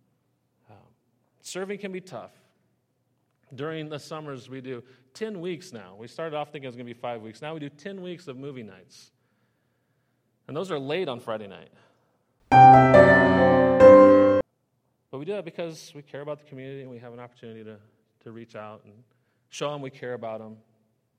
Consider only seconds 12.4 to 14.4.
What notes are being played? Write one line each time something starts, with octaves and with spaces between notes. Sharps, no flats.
C3 G5
E5
F#2 D5
C4
G2 C5